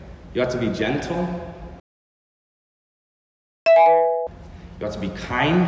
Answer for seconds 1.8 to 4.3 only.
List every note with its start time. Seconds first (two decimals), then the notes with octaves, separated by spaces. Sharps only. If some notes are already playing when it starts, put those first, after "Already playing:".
3.66 E5
3.76 G#5
3.86 B4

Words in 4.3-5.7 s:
You have to be kind.